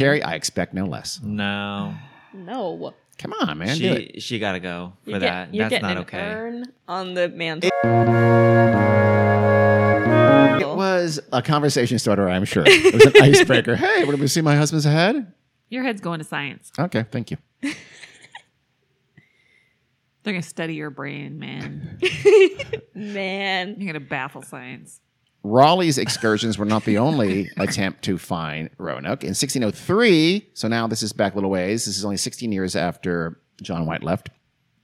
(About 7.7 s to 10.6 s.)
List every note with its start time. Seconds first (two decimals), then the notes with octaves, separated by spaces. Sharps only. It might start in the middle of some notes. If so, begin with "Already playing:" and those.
Already playing: A#4 C#5 F5
7.84 A#2
8.06 A#2 A#4 C#5 F5
8.72 G#2 A#4 C#5 F5
9.39 A#4 C#5 F5
10.05 A#2 D#4 A#4 D#5
10.28 C#3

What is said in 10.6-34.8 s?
It was a conversation starter, I'm sure. It was an icebreaker. hey, want to see my husband's head? Your head's going to science. Okay, thank you. They're going to study your brain, man. Man. You're going to baffle science. Raleigh's excursions were not the only attempt to find Roanoke. In 1603, so now this is back a little ways, this is only 16 years after John White left,